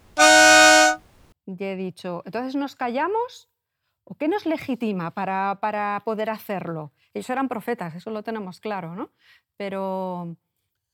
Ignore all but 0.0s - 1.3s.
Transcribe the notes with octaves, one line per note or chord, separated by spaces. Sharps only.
D#4 F#5 D#6